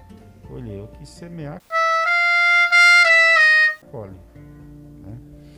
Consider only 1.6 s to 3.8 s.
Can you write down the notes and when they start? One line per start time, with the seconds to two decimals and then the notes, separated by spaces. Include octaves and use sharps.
1.73 E5
2.06 F5
2.72 F5
3.05 E5
3.37 D#5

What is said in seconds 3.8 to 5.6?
colhe. né?